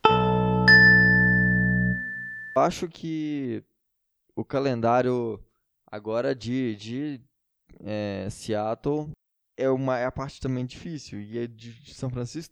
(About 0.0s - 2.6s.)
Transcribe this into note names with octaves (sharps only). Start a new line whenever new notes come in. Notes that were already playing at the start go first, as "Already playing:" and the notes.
B1 A4
A6